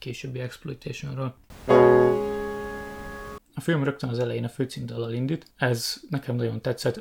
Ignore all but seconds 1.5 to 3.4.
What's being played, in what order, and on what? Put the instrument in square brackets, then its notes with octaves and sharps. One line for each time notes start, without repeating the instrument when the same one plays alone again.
[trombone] B2 [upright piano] G#3 C#4 G#4 C#5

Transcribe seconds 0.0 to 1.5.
későbbi exploitationről.